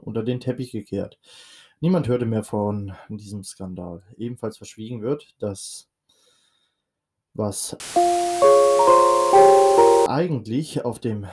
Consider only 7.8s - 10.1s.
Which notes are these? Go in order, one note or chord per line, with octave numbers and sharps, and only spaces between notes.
F4 F5
G#4 C#5 C#6
A#5
F4 C5 C6
G4 G#4 C#5 G5
F4 A#4 A#5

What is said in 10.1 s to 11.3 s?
eigentlich auf dem